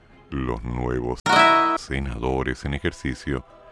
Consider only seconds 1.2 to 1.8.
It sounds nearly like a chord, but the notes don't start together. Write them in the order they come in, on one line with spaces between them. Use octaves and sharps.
A#4 F#4 D#5 E4 E5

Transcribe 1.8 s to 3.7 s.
senadores en ejercicio